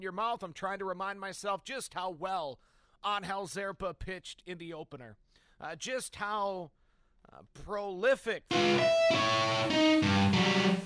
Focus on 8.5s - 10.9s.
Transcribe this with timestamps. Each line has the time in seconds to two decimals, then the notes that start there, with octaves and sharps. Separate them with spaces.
8.51 F4 B4
8.79 E5
9.11 E4 C#5
9.70 D#4
10.03 G2
10.33 F#3 G3